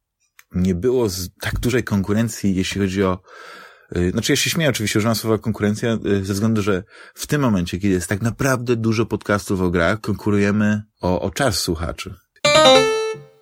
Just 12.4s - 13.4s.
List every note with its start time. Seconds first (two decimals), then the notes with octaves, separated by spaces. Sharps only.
12.45 D4
12.55 D#4
12.65 C4
12.75 A4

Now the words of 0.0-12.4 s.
nie było tak dużej konkurencji, jeśli chodzi o Y, znaczy ja się śmieję oczywiście, używam słowa konkurencja y, ze względu, że w tym momencie, kiedy jest tak naprawdę dużo podcastów o grach, konkurujemy o, o czas słuchaczy.